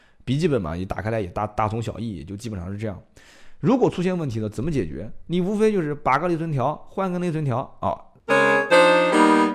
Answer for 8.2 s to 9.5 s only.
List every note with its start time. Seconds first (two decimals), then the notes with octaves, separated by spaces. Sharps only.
8.29 C#3 G#3 C4 G#4 A#4 C#5
8.71 F3 D4 D#4 C5
9.13 G3 A#3 B3 D#4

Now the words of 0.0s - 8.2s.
笔记本嘛，你打开来也大大同小异，也就基本上是这样。如果出现问题了，怎么解决？你无非就是拔个内存条，换个内存条啊，